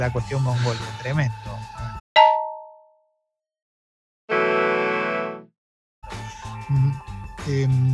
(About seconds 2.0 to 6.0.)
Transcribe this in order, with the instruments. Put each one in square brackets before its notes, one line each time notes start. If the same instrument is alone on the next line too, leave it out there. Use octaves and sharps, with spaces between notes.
[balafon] D#5 A5 A#5
[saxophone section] B2 E3 F#3 A3